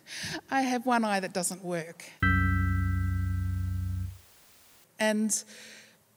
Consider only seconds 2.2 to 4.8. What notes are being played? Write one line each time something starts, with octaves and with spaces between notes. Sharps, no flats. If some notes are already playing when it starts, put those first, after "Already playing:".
C2 F#2 E6 G6 B6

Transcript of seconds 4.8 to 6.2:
And